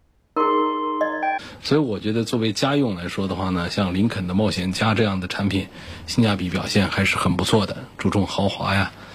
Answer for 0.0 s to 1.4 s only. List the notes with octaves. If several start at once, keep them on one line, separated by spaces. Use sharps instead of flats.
D#4 G#4 A#4 C6
D#5 G#6
G5